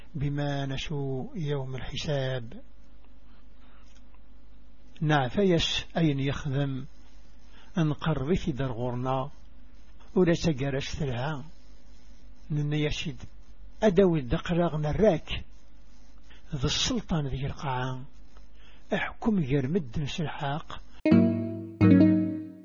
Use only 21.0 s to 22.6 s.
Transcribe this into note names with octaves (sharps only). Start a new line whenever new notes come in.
D#4
G#2 F#3 A#3 E4
G#2 F#3 A#3 D#4
C#4
D#4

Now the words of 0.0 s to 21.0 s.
بما نسوا يوم الحساب. نعفيس أين يخدم. انقربك درغورنا. ولا تقرش ثلها من يشد. أدوي الدقراغ نراك. ذا السلطان ذي القاعة احكم غير مد الحاق.